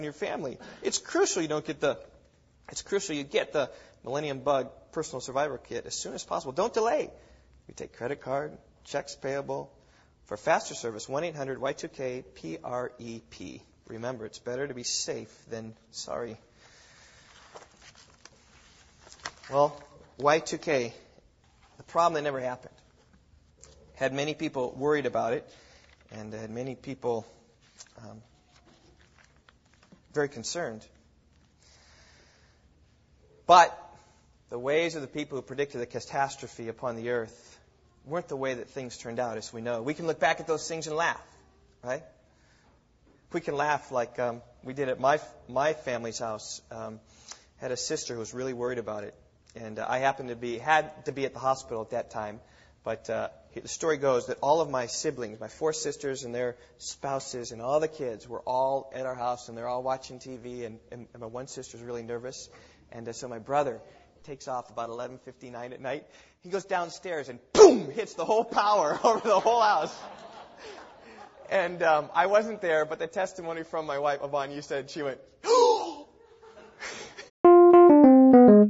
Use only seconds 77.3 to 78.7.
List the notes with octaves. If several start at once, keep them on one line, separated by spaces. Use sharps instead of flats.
F4
F4
D4
C4
B3
G#3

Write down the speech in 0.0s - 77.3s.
and your family. It's crucial you don't get the, it's crucial you get the Millennium Bug Personal Survivor Kit as soon as possible. Don't delay. You take credit card, checks payable. For faster service, 1 800 Y2K PREP. Remember, it's better to be safe than sorry. Well, Y2K, the problem that never happened. Had many people worried about it, and had many people um, very concerned. But the ways of the people who predicted the catastrophe upon the earth weren't the way that things turned out, as we know. We can look back at those things and laugh, right? We can laugh like um, we did at my my family's house. Um, had a sister who was really worried about it, and uh, I happened to be had to be at the hospital at that time. But uh, the story goes that all of my siblings, my four sisters and their spouses, and all the kids were all at our house, and they're all watching TV. And, and, and my one sister's really nervous, and uh, so my brother takes off about 11:59 at night. He goes downstairs and boom hits the whole power over the whole house. And um, I wasn't there, but the testimony from my wife, Yvonne, you said she went,